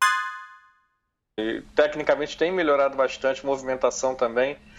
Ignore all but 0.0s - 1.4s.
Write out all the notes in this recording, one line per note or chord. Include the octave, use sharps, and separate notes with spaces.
C6 D#6 F#6 G#6 A6